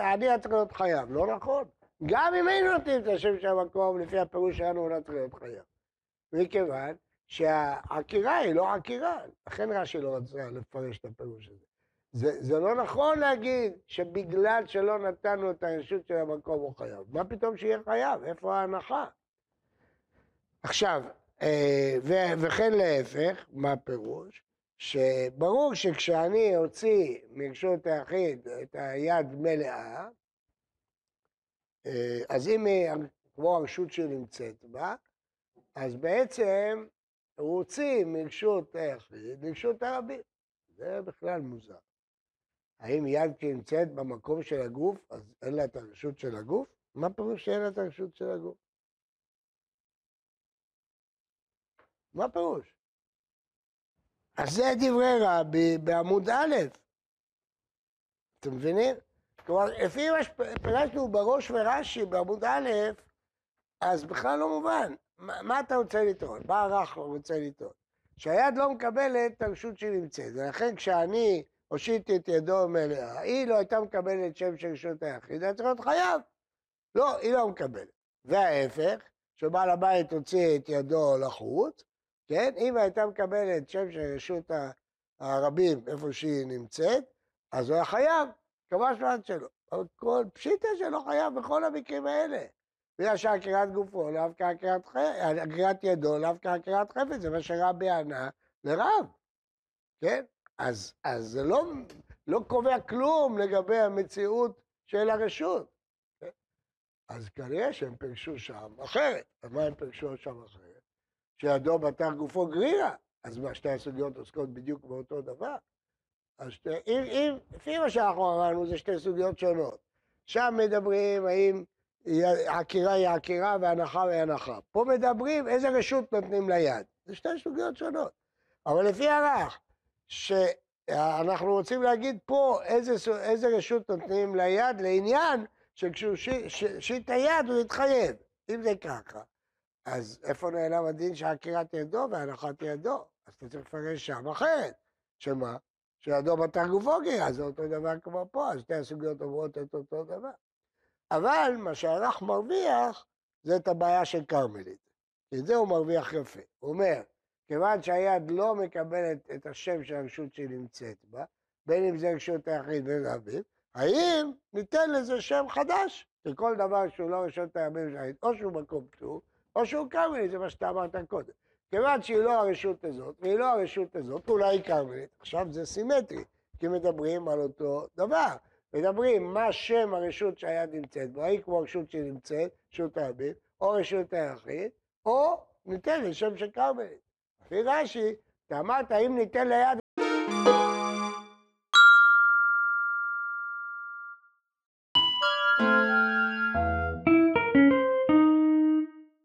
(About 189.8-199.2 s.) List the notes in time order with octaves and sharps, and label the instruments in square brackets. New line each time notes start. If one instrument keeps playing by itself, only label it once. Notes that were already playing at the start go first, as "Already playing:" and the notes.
[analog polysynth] D#4 A4 A#4 [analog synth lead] F4
[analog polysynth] G#3 D6
[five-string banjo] G#4 B4
[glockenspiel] D6 F6
[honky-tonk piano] B5 [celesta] F#7
[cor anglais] D5 [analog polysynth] F6 G#6
[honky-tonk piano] A3 [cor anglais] C4
[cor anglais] G5
[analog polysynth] E2 [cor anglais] F5
[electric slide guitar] E4
A#4
C#4
C5
D#4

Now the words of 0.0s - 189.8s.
אני היה צריך להיות חייב. לא נכון. גם אם היינו נותנים את השם של המקום, לפי הפירוש שלנו, הוא לא צריך להיות חייב. מכיוון שהעקירה היא לא עקירה. לכן רש"י לא רצה לפרש את הפירוש הזה. זה, זה לא נכון להגיד שבגלל שלא נתנו את הרשות של המקום הוא חייב. מה פתאום שיהיה חייב? איפה ההנחה? עכשיו, אה, וכן להפך, מה הפירוש? שברור שכשאני אוציא מרשות היחיד את היד מלאה, אה, אז אם היא כמו הרשות שנמצאת בה, אז בעצם הוא הוציא מרשות היחיד לרשות הרבים. זה בכלל מוזר. האם יד שנמצאת במקום של הגוף, אז אין לה את הרשות של הגוף? מה פירוש שאין לה את הרשות של הגוף? מה פירוש? אז זה דברי רבי בעמוד א', אתם מבינים? כלומר, לפי מה שפירשנו בראש ורש"י בעמוד א', אז בכלל לא מובן. מה, מה אתה רוצה לטעון? מה הרך רוצה לטעון? שהיד לא מקבלת את הרשות שהיא נמצאת, ולכן כשאני הושיטי את ידו מלאה, היא לא הייתה מקבלת שם של רשות היחיד, היה צריך להיות חייב. לא, היא לא מקבלת. וההפך, שבעל הבית הוציא את ידו לחוץ, כן? אם הייתה מקבלת שם של רשות הרבים איפה שהיא נמצאת, אז הוא היה חייב, כמה שבעת שלו. כל פשיטה שלא חייב בכל המקרים האלה. בגלל שעקירת גופו לאו כעקירת עקירת ידו לאו כעקירת חפץ, זה מה שרבי ענה לרב, כן? אז, אז זה לא, לא קובע כלום לגבי המציאות של הרשות. כן? אז כנראה שהם פרשו שם אחרת. אז מה הם פרשו שם אחרת? שידו בתר גופו גרירה. אז מה, שתי הסוגיות עוסקות בדיוק באותו דבר? אז שתי, אם, אם, לפי מה שאנחנו אמרנו, זה שתי סוגיות שונות. שם מדברים האם עקירה היא עקירה והנחה היא הנחה. פה מדברים איזה רשות נותנים ליד. זה שתי סוגיות שונות. אבל לפי הרח, שאנחנו רוצים להגיד פה איזה, איזה רשות נותנים ליד לעניין שכשהוא שיט היד הוא יתחייב. אם זה ככה, אז איפה נעלם הדין שעקירת ידו והנחת ידו? אז אתה צריך לפרש שם אחרת. שמה? שידו בתר גופו גירה, זה אותו דבר כמו פה, אז שתי הסוגיות אומרות את אותו דבר. אבל מה שהרח מרוויח זה את הבעיה של כרמלית. את זה הוא מרוויח יפה. הוא אומר, כיוון שהיד לא מקבלת את השם של הרשות שהיא נמצאת בה, בין אם זה רשות היחיד ובין רבים, האם ניתן לזה שם חדש? שכל דבר שהוא לא רשות הימים של היחיד, או שהוא מקום פטור, או שהוא כרמלית, זה מה שאתה אמרת קודם. כיוון שהיא לא הרשות הזאת, והיא לא הרשות הזאת, אולי היא כרמלית, עכשיו זה סימטרי, כי מדברים על אותו דבר. מדברים מה שם הרשות שהיד נמצאת בו, האם כמו הרשות שהיא נמצאת, רשות הרבים, או רשות היחיד, או ניתן לשם של כרמלית. לפי רש"י, אתה אמרת, האם ניתן ליד